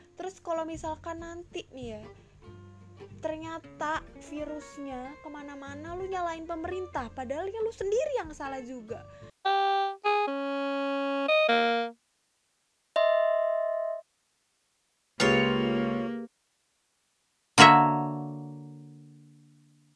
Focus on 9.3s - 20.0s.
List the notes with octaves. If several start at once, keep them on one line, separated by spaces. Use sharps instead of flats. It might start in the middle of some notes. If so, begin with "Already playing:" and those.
G4
G#4
C#4
D#5
A#3
D#5 E5 C6
C#2 A#3 F4 G4 G#4 B4 C#5
D3 A#3 F#4 C#5 E5